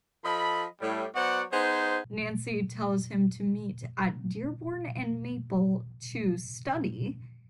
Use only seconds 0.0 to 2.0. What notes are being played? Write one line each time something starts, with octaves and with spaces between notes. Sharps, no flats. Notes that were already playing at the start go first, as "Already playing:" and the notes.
F3 A4 D#5 B5
A2 G3
F#3 B3 F#4 C5 D5 F#5
B3 D#4 G#4 C5